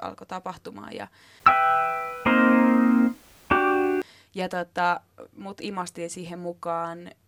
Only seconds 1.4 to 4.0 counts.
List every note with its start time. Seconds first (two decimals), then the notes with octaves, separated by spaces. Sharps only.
1.46 B4 E5 G5 E6
2.26 A#3 C4 D#4 A#4 C5
3.51 D4 F#4 G4